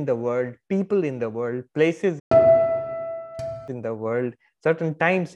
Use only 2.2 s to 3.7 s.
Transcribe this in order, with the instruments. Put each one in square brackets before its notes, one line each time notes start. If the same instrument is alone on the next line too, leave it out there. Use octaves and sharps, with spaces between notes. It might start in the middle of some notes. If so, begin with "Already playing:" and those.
[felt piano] E5